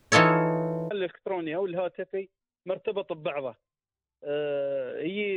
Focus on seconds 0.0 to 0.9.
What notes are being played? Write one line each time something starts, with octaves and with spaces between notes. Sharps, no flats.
E3 D#4 F4 A4 C#5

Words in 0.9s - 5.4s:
الإلكتروني أو الهاتفي مرتبط ببعضه. يجي